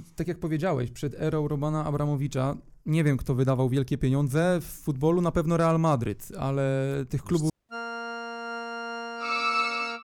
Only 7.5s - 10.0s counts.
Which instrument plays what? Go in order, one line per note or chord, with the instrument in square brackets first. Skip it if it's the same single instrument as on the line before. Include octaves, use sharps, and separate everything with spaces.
[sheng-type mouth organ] A#3 F6
[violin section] D6 E6 C#7